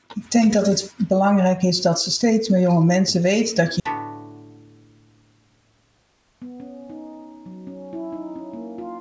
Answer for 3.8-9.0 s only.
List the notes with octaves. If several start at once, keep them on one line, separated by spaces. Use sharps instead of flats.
A2 D3 A3 B3 F#4 G4
B3
C#4
D#4
F#3
C#4
E4
D#4
C#4
A#3
F4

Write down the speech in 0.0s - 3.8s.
Ik denk dat het belangrijk is dat ze steeds meer jonge mensen weten dat je